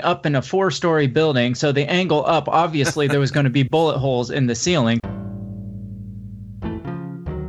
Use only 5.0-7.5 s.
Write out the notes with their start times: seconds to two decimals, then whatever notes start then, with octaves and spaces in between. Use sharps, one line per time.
5.04 A1 G2
6.62 G#1 E2 E3 A3
6.85 C#3 F3
7.26 D2 D#3 F3 F#3